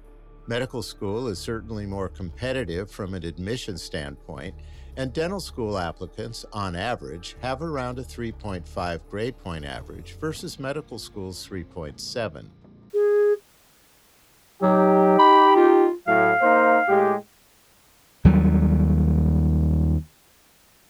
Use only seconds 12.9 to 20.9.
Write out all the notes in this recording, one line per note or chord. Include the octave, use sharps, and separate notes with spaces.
G#4
F#3 D#4 G4
B5
F4
A2 F#3 F5
A#3 D#4 C5
A2 G#3 G4
D#2 F#3 G3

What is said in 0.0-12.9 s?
Medical school is certainly more competitive from an admission standpoint, and dental school applicants, on average, have around a 3.5 grade point average versus medical school's 3.7.